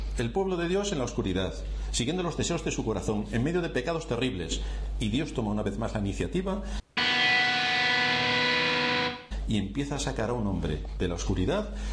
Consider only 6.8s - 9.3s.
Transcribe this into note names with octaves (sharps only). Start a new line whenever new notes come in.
D#2 B3